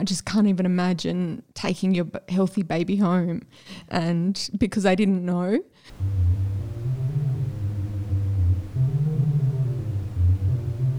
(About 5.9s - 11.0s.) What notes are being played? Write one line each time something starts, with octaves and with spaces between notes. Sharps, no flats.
G2
F2
G2
A#2
C3
C3
D3
C3
G#2
G2
G#2
G2
G#2
G2
G#2
G2
F2
G#2
C3
D3
D#3
C3
D3
C3
C3
A#2
G#2
G2
F2
G2
G2
C3
A#2
A#2
C3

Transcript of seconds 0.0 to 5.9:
just can't even imagine taking your healthy baby home. And because I didn't know.